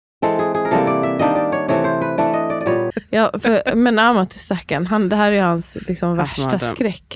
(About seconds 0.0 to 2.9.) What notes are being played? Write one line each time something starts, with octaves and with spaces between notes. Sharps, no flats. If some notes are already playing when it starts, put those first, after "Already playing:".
E3 G#3 C4 A4
G#4
G#4
A#4
C3 E3 G3 A#3 A4
D5
E5
D#3 G3 A#3 D4 D#5
D5
C#5
C3 E3 A3 C4 C#5
C5
B4
E3 A3 D4 D5
D#5
D5
D5
A#2 G3 B3 C#5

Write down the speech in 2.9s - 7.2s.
Ja, för, men Amat stackaren, han, det här är hans liksom, värsta mardröm. skräck.